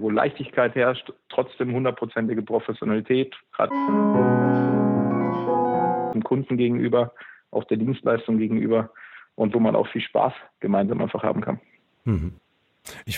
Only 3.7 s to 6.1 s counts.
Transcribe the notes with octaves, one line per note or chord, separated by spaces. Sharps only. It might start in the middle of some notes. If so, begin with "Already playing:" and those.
Already playing: C#4 B5
G#3
B2
C#4
G#3
A#2
C#6
F3 B5
B3 G#5
F#5
F3 G#5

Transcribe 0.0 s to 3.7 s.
wo Leichtigkeit herrscht, trotzdem hundertprozentige Professionalität, gerade